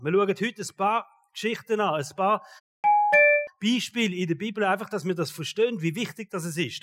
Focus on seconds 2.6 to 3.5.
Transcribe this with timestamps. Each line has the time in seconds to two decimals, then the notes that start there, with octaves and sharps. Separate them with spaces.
2.84 G#5
3.12 D5 A6 D7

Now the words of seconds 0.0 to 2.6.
Wir schauen heute ein paar Geschichten an, ein paar